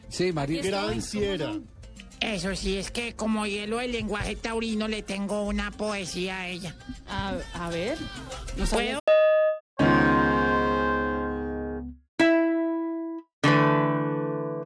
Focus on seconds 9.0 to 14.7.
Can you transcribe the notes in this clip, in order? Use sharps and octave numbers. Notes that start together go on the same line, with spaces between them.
D#5
C#2 G#2 D#3 B3 C#4 F4 C5
E4 E5
D3 E3 A3 B4